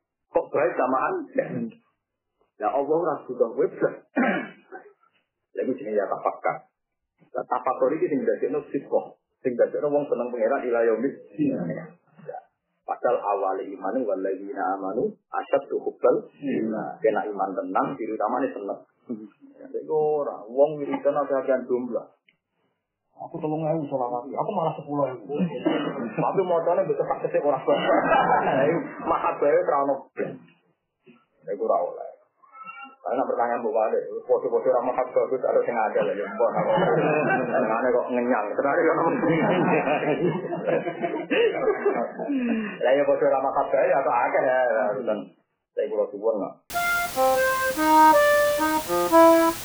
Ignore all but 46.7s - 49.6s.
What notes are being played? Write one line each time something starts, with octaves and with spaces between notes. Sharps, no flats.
F5
C4
C5
D#4
D5
D#4
F3
E4